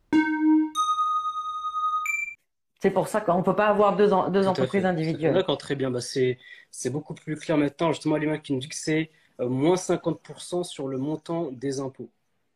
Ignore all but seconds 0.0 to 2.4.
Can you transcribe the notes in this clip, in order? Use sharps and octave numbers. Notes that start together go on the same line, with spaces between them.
D#4
D#6
D7